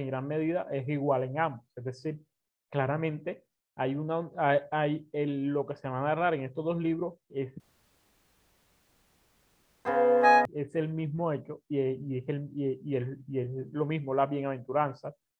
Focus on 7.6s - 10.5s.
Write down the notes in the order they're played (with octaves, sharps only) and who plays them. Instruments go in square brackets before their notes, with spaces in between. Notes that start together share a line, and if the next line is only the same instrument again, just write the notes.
[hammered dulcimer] C#3 B3 C5
[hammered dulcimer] D#5 [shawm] G#5